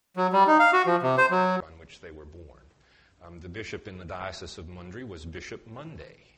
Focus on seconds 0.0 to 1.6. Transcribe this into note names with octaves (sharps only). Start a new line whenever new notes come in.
F#3
G3
D#4
F5
F#4
F3
C3
C5
F#3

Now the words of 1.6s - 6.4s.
on which they were born. Um, the bishop in the Diocese of Mundri was Bishop Monday